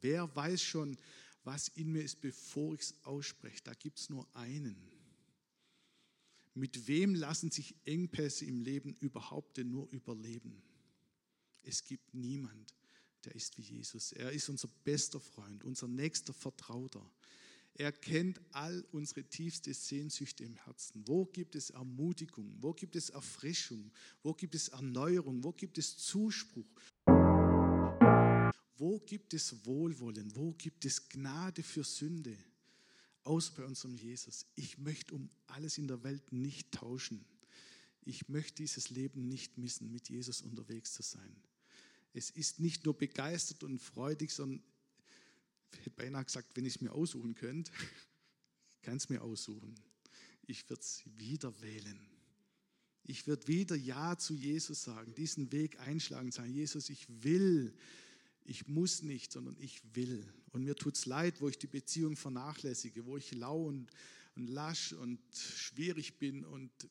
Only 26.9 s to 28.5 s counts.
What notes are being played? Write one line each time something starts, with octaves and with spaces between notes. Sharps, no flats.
F1 F2 D#3 C#5
A#1 A#2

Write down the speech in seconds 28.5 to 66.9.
Wo gibt es Wohlwollen? Wo gibt es Gnade für Sünde? aus bei unserem Jesus. Ich möchte um alles in der Welt nicht tauschen. Ich möchte dieses Leben nicht missen, mit Jesus unterwegs zu sein. Es ist nicht nur begeistert und freudig, sondern hätte beinahe gesagt, wenn ich es mir aussuchen könnte, kann es mir aussuchen. Ich würde es wieder wählen. Ich würde wieder Ja zu Jesus sagen, diesen Weg einschlagen, sagen, Jesus, ich will, ich muss nicht, sondern ich will. Und mir tut es leid, wo ich die Beziehung vernachlässige, wo ich lau und, und lasch und schwierig bin und